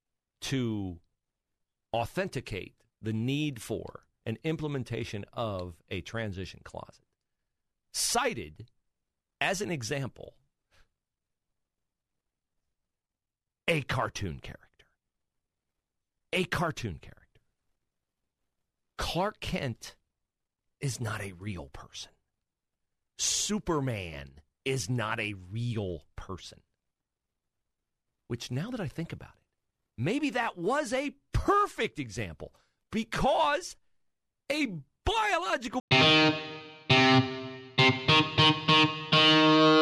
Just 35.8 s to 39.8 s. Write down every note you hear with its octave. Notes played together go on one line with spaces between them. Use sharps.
C3
D#3
C3
C3
D#3
D#3
D#3
D#3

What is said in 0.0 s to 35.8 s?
to authenticate the need for an implementation of a transition closet cited as an example a cartoon character. A cartoon character. Clark Kent is not a real person. Superman is not a real person. Which, now that I think about it, maybe that was a perfect example because a biological